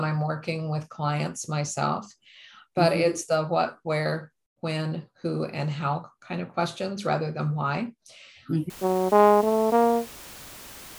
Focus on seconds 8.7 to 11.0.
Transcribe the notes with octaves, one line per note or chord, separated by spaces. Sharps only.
F#3
G#3
A3
A#3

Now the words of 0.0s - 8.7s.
I'm working with clients myself, but mm-hmm. it's the what, where, when, who, and how kind of questions rather than why. Mm-hmm.